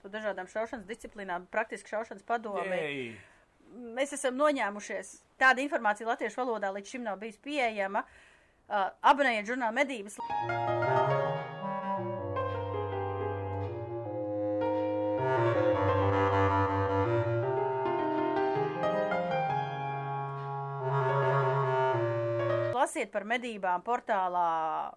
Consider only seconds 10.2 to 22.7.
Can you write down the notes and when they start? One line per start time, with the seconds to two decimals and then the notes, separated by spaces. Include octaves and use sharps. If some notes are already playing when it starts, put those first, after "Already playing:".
Already playing: A#5
10.30 G#5
10.40 A#2
10.49 F5
10.67 A#2 D#5
10.82 C3 F5
10.96 D#5
11.04 C#3
11.10 C#5
11.24 D#3
11.61 G3
11.81 G3
11.98 A#2
12.18 G2
12.36 C5
12.54 A#4
12.74 G#4
12.92 G4
13.21 G#4
13.49 G2
13.68 A#2
13.87 A#2
14.05 G#2
14.61 A#4
15.18 C3 A#4
15.37 A#2
15.46 C#5
15.55 G#2
15.74 G2 C#5
15.88 C5
15.93 G2
16.02 G4
16.11 G2
16.16 G4
16.30 G2
16.49 G2
16.67 G2
16.87 G2
17.05 A#2
17.25 A#2
17.43 C3 G4
17.57 G#4
17.85 F4
17.99 D#4
18.18 F4
18.36 G4
18.55 D#3 G#4
18.75 F3
18.83 D#5
18.94 G3
19.11 F3 F5
19.30 D#3 G5
19.49 C#3 G#5
20.81 C3
20.90 C#3
21.01 C3
21.09 C#3 C#5
21.22 C3 C#5
21.31 C#3
21.42 C3
21.52 C#3
21.63 C3
21.93 A#2
22.39 C#5
22.50 D#5